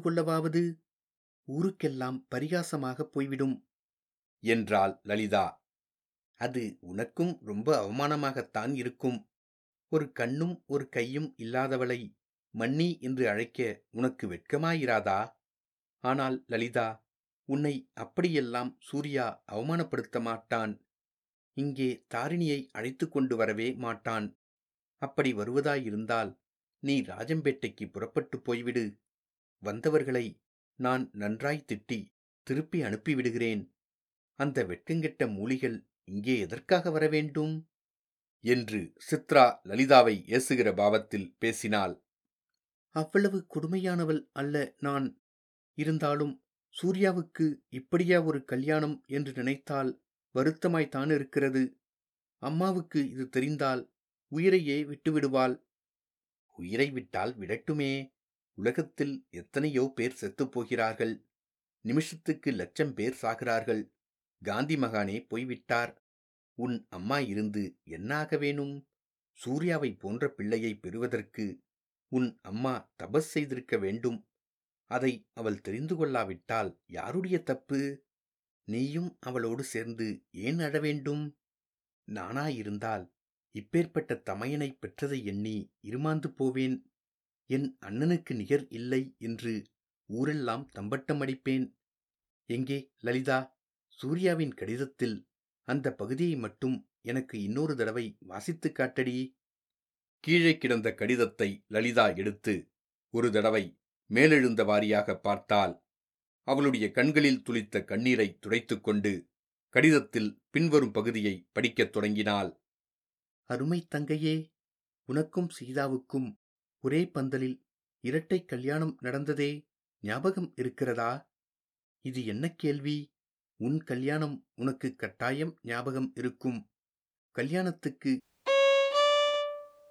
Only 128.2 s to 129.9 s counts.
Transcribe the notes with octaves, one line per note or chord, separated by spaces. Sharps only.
C#5
D5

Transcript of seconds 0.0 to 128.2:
கொள்ளவாவது? ஊருக்கெல்லாம் பரிகாசமாக போய்விடும். என்றாள் லலிதா. அது உனக்கும் ரொம்ப அவமானமாகத்தான் இருக்கும். ஒரு கண்ணும் ஒரு கையும் இல்லாதவளை மன்னி என்று அழைக்க உனக்கு வெட்கமாயிராதா? ஆனால் லலிதா உன்னை அப்படியெல்லாம் சூர்யா அவமானப்படுத்த மாட்டான். இங்கே தாரிணியை அழைத்து கொண்டு வரவே மாட்டான். அப்படி வருவதாயிருந்தால் நீ ராஜம்பேட்டைக்கு புறப்பட்டு போய்விடு. வந்தவர்களை நான் நன்றாய் திட்டி திருப்பி அனுப்பிவிடுகிறேன். அந்த வெட்கங்கெட்ட மூலிகள் இங்கே எதற்காக வர வேண்டும்? என்று சித்ரா லலிதாவை ஏசுகிற பாவத்தில் பேசினாள். அவ்வளவு கொடுமையானவள் அல்ல நான். இருந்தாலும் சூர்யாவுக்கு இப்படியா ஒரு கல்யாணம் என்று நினைத்தால் வருத்தமாய்த்தான் இருக்கிறது. அம்மாவுக்கு இது தெரிந்தால் உயிரையே விட்டுவிடுவாள். உயிரை விட்டால் விடட்டுமே. உலகத்தில் எத்தனையோ பேர் செத்துப் போகிறார்கள். நிமிஷத்துக்கு லட்சம் பேர் சாகிறார்கள். காந்தி மகானே போய்விட்டார். உன் அம்மா இருந்து என்னாக வேணும்? சூர்யாவை போன்ற பிள்ளையை பெறுவதற்கு உன் அம்மா தபஸ் செய்திருக்க வேண்டும். அதை அவள் தெரிந்து கொள்ளாவிட்டால் யாருடைய தப்பு? நீயும் அவளோடு சேர்ந்து ஏன் அழ வேண்டும்? நானாயிருந்தால் இப்பேற்பட்ட தமையனை பெற்றதை எண்ணி இருமாந்து போவேன். என் அண்ணனுக்கு நிகர் இல்லை என்று ஊரெல்லாம் தம்பட்டம் அடிப்பேன் எங்கே லலிதா? சூர்யாவின் கடிதத்தில் அந்த பகுதியை மட்டும் எனக்கு இன்னொரு தடவை வாசித்துக் காட்டடி. கீழே கிடந்த கடிதத்தை லலிதா எடுத்து ஒரு தடவை மேலெழுந்த வாரியாக பார்த்தால் அவளுடைய கண்களில் துளித்த கண்ணீரை துடைத்துக் கொண்டு கடிதத்தில் பின்வரும் பகுதியை படிக்கத் தொடங்கினாள். அருமை தங்கையே உனக்கும் சீதாவுக்கும் ஒரே பந்தலில் இரட்டை கல்யாணம் நடந்ததே ஞாபகம் இருக்கிறதா? இது என்ன கேள்வி? உன் கல்யாணம் உனக்கு கட்டாயம் ஞாபகம் இருக்கும். கல்யாணத்துக்கு